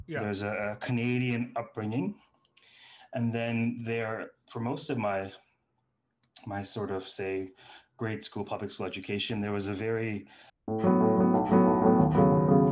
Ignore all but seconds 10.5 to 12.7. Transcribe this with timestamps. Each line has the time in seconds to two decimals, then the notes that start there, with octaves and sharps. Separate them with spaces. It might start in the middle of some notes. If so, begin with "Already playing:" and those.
10.68 A2
10.84 F#3 B3
11.01 A2
11.17 F#3 B3
11.34 B1
11.49 A2 F#3 B3
11.66 B1
11.82 A2 F#3 B3
11.99 D#2
12.15 C#3 F#3 B3
12.32 D#2
12.48 C#3 F#3 B3